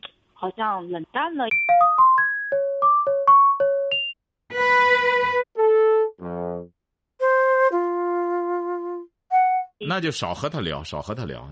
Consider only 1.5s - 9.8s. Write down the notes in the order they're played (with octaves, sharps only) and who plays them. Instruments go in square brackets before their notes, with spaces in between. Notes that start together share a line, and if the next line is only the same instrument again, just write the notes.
[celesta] D7
F5
D#6
C6
G#6
C#5
D6
C#5
C#6
C#5
F7
[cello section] B4
[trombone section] A4
F2
[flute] C5
F4
F#5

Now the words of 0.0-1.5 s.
好像冷淡了。